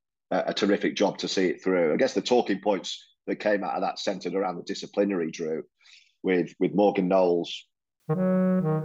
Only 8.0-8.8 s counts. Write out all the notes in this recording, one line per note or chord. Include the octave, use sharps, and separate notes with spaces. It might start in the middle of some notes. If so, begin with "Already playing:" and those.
D#3
F#3
D#3